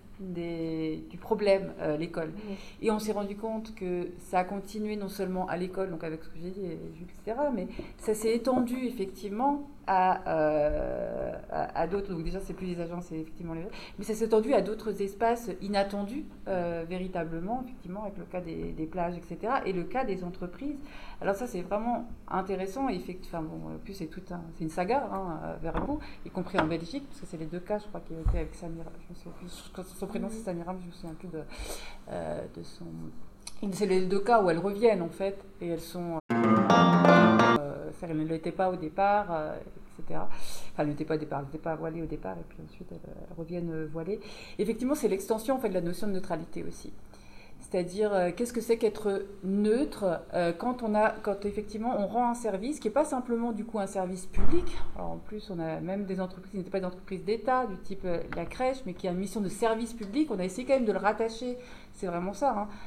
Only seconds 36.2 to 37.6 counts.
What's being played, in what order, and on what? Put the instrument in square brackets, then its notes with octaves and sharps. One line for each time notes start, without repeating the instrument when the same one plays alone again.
[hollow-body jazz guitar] A#2
A2
G2
[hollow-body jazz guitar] F2 [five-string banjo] A#3
[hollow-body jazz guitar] F2
[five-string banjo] D4 F4
[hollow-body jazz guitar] A2
[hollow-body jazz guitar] A#2 [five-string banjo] A#3